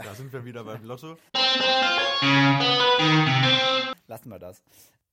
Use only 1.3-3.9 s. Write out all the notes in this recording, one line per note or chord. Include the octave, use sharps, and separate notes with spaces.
C4
C4
F4
C#5
C#3
B3
B4
D#3
C3
C4